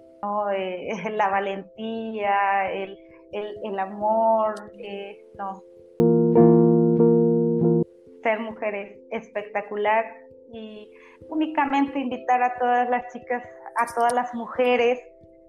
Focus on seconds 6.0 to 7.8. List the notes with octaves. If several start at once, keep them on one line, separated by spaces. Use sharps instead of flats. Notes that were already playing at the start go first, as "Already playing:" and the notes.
Already playing: E3 A#3 F4 A#4
E3 A#3 F4 A#4
E3 A#3 F4 A#4
E3 A#3 F4 A#4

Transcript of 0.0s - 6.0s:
eh, la valentía, el, el, amor, eh, no,